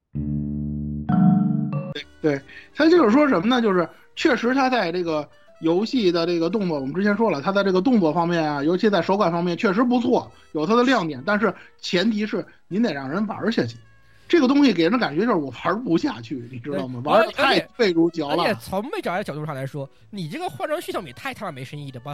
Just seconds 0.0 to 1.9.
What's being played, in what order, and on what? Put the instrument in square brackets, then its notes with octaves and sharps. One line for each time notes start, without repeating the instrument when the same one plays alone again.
[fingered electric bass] D2
[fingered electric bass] D3 A3 [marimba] F3 G3
[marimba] D3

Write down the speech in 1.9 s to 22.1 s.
对他就是说什么呢？就是确实他在这个游戏的这个动作，我们之前说了，它在这个动作方面啊，尤其在手感方面确实不错，有它的亮点。但是前提是您得让人玩下去。这个东西给人的感觉就是我玩不下去，你知道吗？玩的太费如嚼了而且了。从媚宅的角度上来说，你这个换装系统也太他妈没深意了吧？